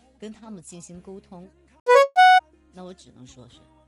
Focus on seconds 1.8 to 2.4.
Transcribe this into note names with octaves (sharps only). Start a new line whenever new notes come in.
B4
C#5
F#5